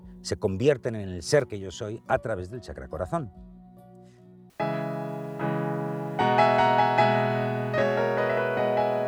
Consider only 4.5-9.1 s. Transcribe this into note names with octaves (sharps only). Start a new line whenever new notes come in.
C#3 E3 G#3 E5 G#5
C#3 E3 G#3
B2 G#3 F#5 A#5
E5 G#5
F#5 A#5
E5 G#5
B2 G#3 E5 G#5
D#5
B2 G#3 C#5 E5
A#4 C#5
B4 D#5
E5
B4 D#5
B2 G#3 D#5 F#5
E5 G#5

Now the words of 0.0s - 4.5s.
se convierten en el ser que yo soy a través del chakra corazón.